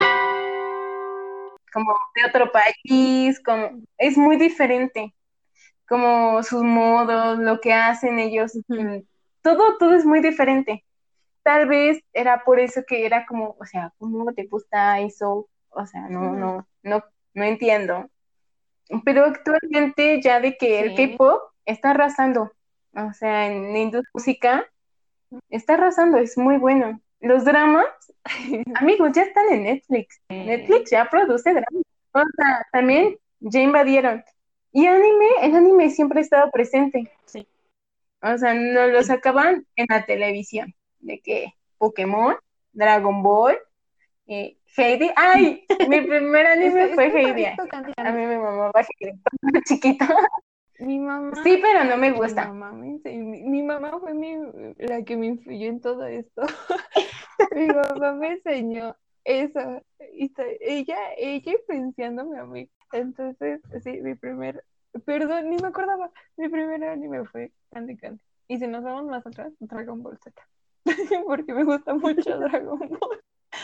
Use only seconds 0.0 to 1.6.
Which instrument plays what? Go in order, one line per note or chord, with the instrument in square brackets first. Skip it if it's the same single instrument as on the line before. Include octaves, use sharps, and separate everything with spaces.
[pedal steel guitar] G4 C5 F#5 B5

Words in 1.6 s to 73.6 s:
como de otro país, como es muy diferente, como sus modos, lo que hacen ellos, todo, todo es muy diferente. Tal vez era por eso que era como, o sea, ¿cómo te gusta eso? O sea, no, no, no, no entiendo. Pero actualmente ya de que el K-pop está arrasando, o sea, en la industria música está arrasando, es muy bueno. Los dramas, amigos, ya están en Netflix. Netflix ya produce dramas. O sea, también ya invadieron. Y anime, el anime siempre ha estado presente. Sí. O sea, no lo sacaban en la televisión. De que Pokémon, Dragon Ball, eh, Heidi. ¡Ay! mi primer anime fue Heidi. A mí me mamaba Heidi chiquito. Mi mamá. Sí, pero no me gusta. Mi mamá, fue mi, la que me influyó en todo esto. mi mamá me enseñó eso. Y ella, ella influenciándome a mí. Entonces, sí, mi primer. Perdón, ni me acordaba. Mi primer anime fue Candy Candy. Y si nos vamos más atrás, Dragon Ball Z. Porque me gusta mucho Dragon Ball.